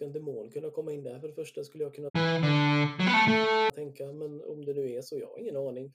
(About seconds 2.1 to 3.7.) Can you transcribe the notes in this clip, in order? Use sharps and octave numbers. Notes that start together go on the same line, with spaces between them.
E3
D3
F#3
B3
A3
A3